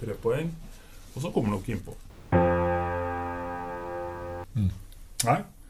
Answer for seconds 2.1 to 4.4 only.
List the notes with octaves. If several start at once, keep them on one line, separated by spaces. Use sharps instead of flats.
F2 F3